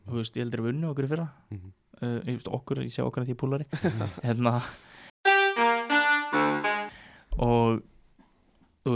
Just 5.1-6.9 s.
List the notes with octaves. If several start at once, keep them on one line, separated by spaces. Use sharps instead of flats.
G4
A#3
D4
D2
G#3